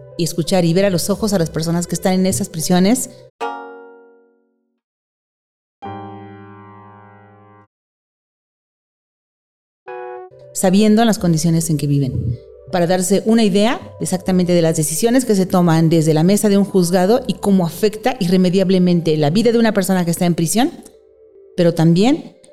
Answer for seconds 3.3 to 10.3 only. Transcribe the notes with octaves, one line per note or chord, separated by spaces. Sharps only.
A#3 C#4 F#4 A#4
G#2 G3 G5
F#4 B4 G#5